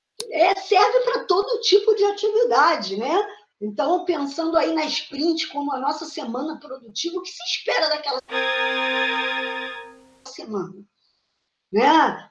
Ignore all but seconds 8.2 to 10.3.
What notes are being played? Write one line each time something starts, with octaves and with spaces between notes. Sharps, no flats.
C4 A#4 D#6 G#6 A6